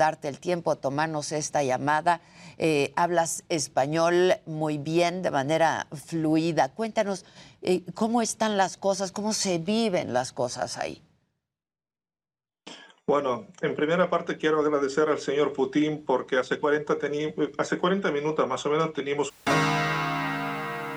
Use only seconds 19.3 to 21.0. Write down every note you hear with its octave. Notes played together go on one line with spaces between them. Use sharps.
C#2 D#3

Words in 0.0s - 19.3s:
darte el tiempo a tomarnos esta llamada. Eh, hablas español muy bien, de manera fluida. Cuéntanos cómo están las cosas, cómo se viven las cosas ahí. Bueno, en primera parte quiero agradecer al señor Putin porque hace 40, hace 40 minutos más o menos teníamos